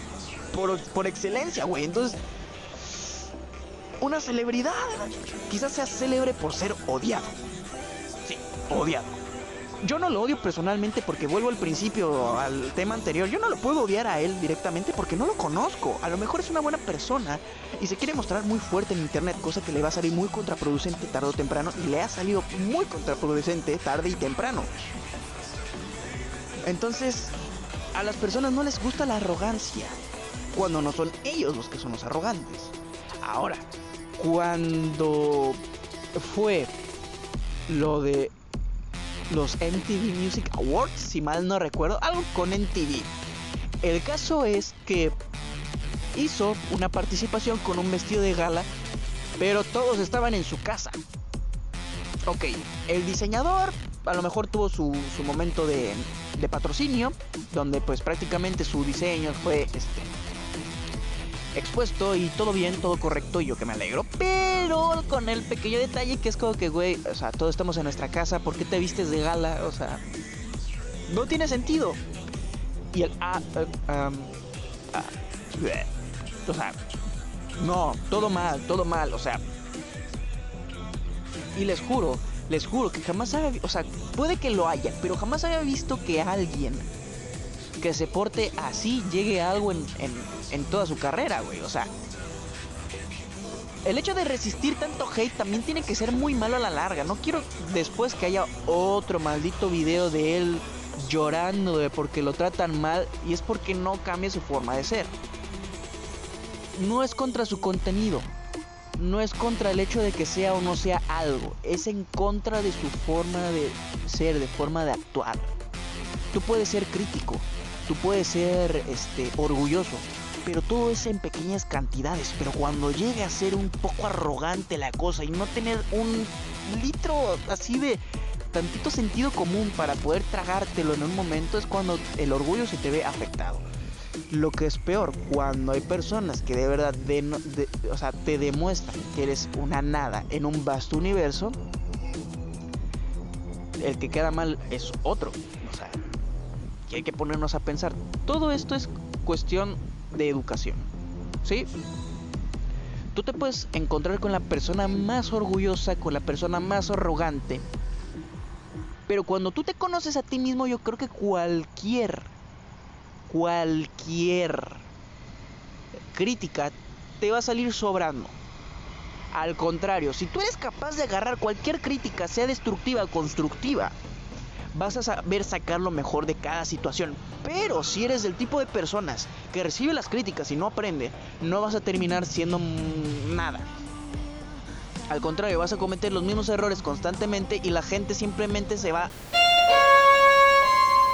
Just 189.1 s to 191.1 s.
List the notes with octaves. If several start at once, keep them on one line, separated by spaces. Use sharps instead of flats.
F5
C#5
C6